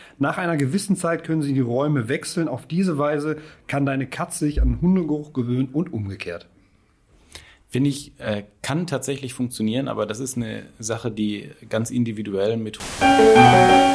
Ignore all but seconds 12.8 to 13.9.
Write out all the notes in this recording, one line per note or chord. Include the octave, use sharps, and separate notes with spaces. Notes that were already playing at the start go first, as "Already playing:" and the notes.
C#4 G5
A3
B2 G5
F#5
F#3 G5
C#4 G5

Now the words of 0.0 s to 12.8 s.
Nach einer gewissen Zeit können sie die Räume wechseln. Auf diese Weise kann deine Katze sich an Hundegeruch gewöhnen und umgekehrt. Finde ich, äh, kann tatsächlich funktionieren, aber das ist eine Sache, die ganz individuell mit